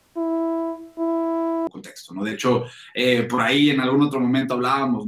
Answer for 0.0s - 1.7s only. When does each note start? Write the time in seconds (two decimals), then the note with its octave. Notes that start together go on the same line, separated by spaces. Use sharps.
0.17 E4
0.99 E4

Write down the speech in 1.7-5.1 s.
contexto, ¿no? De hecho, eh, por ahí en algún otro momento hablábamos,